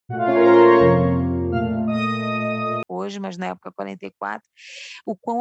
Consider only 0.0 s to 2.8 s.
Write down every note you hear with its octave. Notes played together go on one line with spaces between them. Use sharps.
A#2 A3 F#4 F#5
F4 F5
C#4 C#5
A#4 A#5
C5 C6
C#5 C#6
F2 C3 F3 A#3
A#2 A3 F5 F6
D#5 D#6